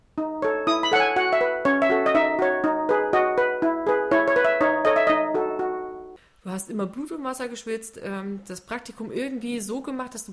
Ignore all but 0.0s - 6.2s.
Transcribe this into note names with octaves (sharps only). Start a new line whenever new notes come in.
D#4
A4 C#5
E4 D#6
B5
A4 C#5 F#5 G#5
F#4 F#5
E5
B4
C#4 C#5
E5
F#4 A4
D#5
D#4 E5
F#4 C#5
D#4
G#4 B4
F#4 D#5
B4
E4
G#4 B4
E4 C#5
C#5
B4
E5
D#4 C#5
A4 C#5 D#5
E5
D#4 D#5
F#4 A4
F#4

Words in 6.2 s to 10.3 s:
Du hast immer Blut und Wasser geschwitzt, ähm, das Praktikum irgendwie so gemacht, dass du